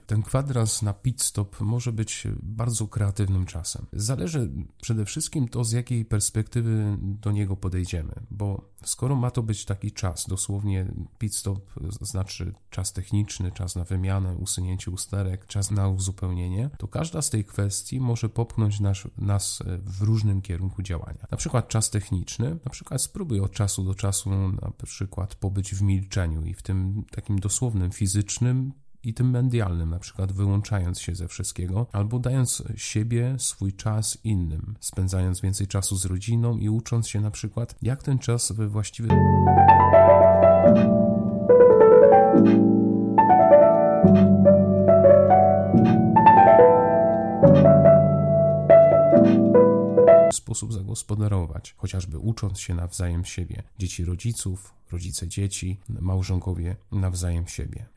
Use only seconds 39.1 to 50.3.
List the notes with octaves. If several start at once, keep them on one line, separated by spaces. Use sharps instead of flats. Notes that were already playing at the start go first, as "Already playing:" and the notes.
Already playing: F#1 F#2 C#3 F#3 A3 A5
F#5
G5
A5
B5
E5
D5
E5
E5
B1 A2 G3 D5
B4
B4
A4
A4
B4
C#5
G5
A2 G3 C#4 E4
A5
F#5
E5
D5
E5
G1 G2 F#3
D5
E5
C#5
D5
F#5
B1 A2 E3
A5
A5
G5
E5
B4
F#2 D3 G3 B3 D4 C#5
E5
E5
E5
E5
A2 G3 B3 E4 D5
B4
B4
E5